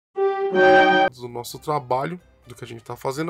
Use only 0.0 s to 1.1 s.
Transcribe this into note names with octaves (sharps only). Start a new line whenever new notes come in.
G4
F#3 D#4 G5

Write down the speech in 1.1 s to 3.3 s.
do nosso trabalho, do que a gente está fazendo